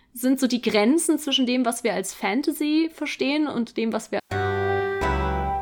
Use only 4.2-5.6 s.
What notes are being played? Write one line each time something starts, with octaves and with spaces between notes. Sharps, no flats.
G2 F#4 G4
G5
C#2 F#3 E4 B4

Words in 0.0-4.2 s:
sind so die Grenzen zwischen dem, was wir als Fantasy verstehen und dem, was wir